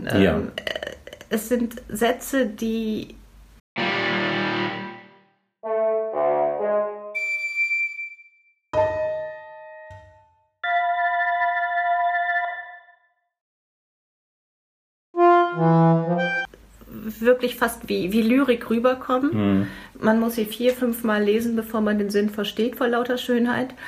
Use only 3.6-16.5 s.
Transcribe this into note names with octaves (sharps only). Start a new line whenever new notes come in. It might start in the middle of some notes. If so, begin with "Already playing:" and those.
A#2 G3
A3
D2
G#3
D7
D#5 A5
F5 B5 A6
F4
E3
F3
G5